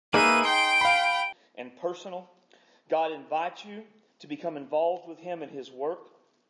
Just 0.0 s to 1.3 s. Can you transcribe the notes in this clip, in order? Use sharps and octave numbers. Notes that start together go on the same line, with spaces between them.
A#3 D#4 G#4 B4 E5 D#7
G5 C6
F5 B5